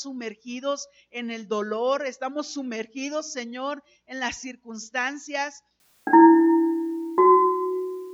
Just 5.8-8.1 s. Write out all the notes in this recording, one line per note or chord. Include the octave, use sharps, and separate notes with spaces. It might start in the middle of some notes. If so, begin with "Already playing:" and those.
D4
E4
F#4